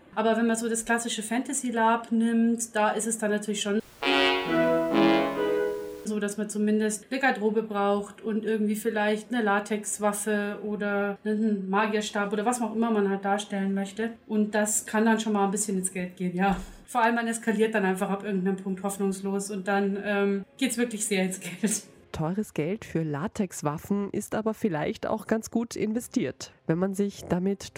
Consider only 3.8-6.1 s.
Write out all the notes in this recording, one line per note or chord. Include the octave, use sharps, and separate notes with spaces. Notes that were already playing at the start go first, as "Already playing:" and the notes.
C#3 C#4 F#4 A#4
E3 B3 E4 B4 E5
A#2 E3 G#3 C#4 E4
D#4 G#4 B4